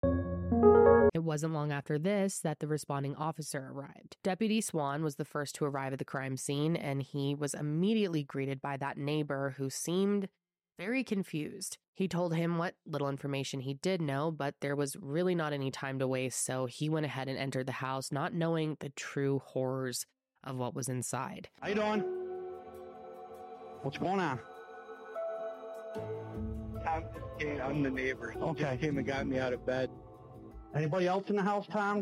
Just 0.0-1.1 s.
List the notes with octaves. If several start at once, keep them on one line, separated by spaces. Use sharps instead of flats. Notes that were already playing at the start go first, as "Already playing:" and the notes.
F2 C#5
A#3
G#4
A#4
C#5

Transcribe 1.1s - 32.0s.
it wasn't long after this that the responding officer arrived. Deputy Swan was the first to arrive at the crime scene, and he was immediately greeted by that neighbor who seemed very confused. He told him what little information he did know, but there was really not any time to waste, so he went ahead and entered the house, not knowing the true horrors of what was inside. How you doing? What's going on? Tom just came. I'm the neighbor. He Okay. just came and got me out of bed. Anybody else in the house, Tom?